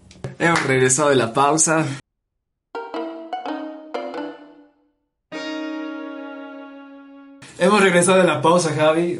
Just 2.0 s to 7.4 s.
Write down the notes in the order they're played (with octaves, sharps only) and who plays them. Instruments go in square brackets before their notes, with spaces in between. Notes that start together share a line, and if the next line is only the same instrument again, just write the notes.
[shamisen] G4 A#4
A#3 E4
F#5
C#4 D#4
C4 F4 D5
E3 D4
[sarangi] C#4 [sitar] D#4 A#4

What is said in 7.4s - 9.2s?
Hemos regresado de la pausa, Javi.